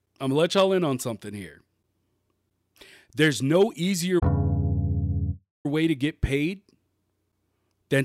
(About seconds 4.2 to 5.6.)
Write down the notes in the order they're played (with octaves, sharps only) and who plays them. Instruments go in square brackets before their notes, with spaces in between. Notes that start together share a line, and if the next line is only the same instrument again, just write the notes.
[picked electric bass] E2 G2 C#3